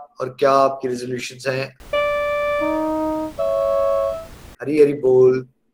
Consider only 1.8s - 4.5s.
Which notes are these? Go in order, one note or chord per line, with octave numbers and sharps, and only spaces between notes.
D5
D#4
C#5 E5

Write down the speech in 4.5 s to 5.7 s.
हरी हरी बोल,